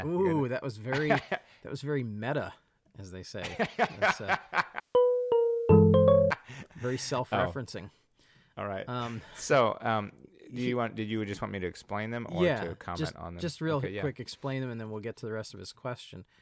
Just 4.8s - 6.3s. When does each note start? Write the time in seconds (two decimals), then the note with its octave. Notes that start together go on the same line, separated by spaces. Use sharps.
4.95 B4
5.32 A#4
5.69 G2 E3 G#3 A4
5.94 C5
6.08 C#5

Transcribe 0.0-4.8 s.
Ooh, good. that was very that was very meta, as they say. Uh,